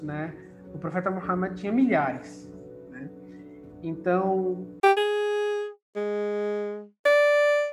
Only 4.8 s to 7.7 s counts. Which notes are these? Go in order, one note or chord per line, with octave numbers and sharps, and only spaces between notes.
G4
G#4
G#3
D5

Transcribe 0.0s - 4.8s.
né? O profeta Muhammad tinha milhares, né? Então,